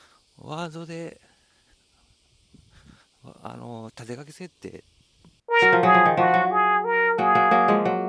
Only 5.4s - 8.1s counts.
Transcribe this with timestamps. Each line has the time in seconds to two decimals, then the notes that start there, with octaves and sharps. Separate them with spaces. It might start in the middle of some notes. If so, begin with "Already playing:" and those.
5.50 A#4
5.62 F#3
5.72 F3
5.83 F#3 G#4
5.94 F3
6.06 D#3
6.17 F3 F#4
6.34 F#3
6.52 G#4
6.85 A#4
7.18 F#3 A#3 G#4
7.35 F#3 A#3
7.51 F#3 A#3
7.68 F3 G#3
7.85 F#3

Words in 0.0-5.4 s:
ワードで、あの、縦書き設定っ